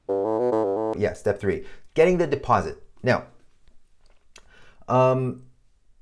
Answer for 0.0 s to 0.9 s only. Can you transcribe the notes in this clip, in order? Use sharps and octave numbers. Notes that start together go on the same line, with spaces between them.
G2
A2
B2
A2
G2
A2